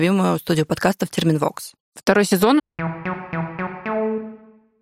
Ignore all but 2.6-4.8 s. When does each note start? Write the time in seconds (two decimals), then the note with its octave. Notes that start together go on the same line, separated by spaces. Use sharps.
2.79 E3
3.05 F#3
3.33 E3
3.59 F#3
3.86 A3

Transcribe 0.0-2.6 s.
любимую студию подкастов Терминвокс. Второй сезон